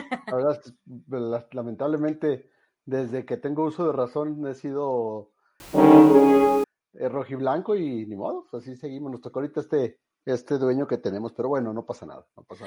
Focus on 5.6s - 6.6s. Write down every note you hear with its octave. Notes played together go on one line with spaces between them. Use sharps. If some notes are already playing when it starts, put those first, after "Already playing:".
D3 D#3 G3 C#4 D#4
C#4 G#4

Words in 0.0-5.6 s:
La verdad, lamentablemente, desde que tengo uso de razón he sido